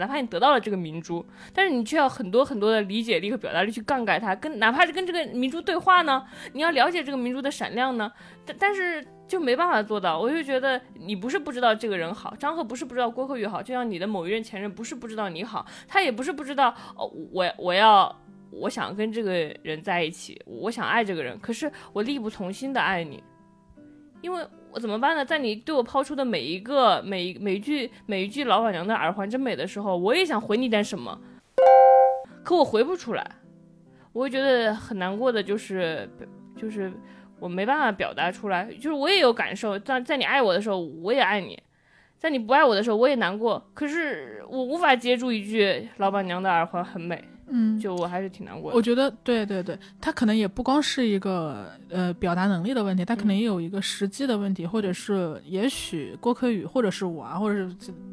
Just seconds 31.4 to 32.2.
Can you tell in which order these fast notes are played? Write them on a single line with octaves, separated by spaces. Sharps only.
C5 F5 G5